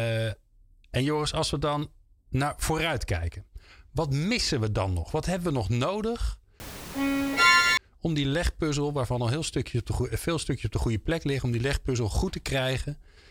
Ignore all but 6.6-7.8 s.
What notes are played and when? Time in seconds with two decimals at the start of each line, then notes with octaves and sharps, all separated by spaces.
6.95 C#4
7.38 C6 F6 A6 B6 C#7